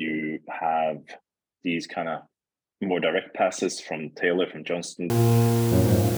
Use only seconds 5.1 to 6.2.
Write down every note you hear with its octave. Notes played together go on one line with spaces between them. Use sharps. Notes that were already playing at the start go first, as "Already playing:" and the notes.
Already playing: A#2
F#2
G#2
A#2